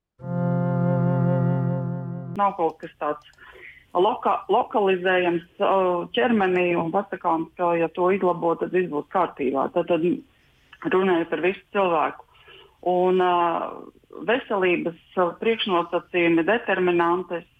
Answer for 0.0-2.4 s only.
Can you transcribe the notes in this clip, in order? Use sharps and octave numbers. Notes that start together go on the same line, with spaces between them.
C3 F3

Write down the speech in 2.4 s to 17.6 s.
nav kaut kas tāds loka, lokalizējams uh, ķermenī un pasakāms, ka, ja to izlabo, tad viss būs kārtībā. Tad, tad runājot par visu cilvēku. Un uh, veselības uh, priekšnosacījumi, determinantes